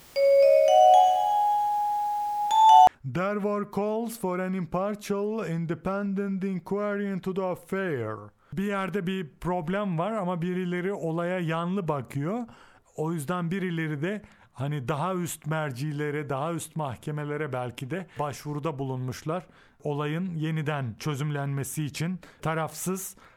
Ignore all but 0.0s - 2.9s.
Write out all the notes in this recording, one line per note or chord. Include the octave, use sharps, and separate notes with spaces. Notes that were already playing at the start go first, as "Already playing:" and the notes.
C#5
D#5
F#5
G#5
A5
F#5